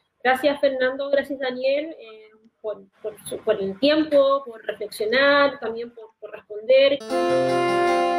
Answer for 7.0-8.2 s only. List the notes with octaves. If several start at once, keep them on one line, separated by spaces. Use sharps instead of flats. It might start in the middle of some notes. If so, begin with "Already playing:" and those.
Already playing: A3
C4 F4
C3
G3 F4
G3
C4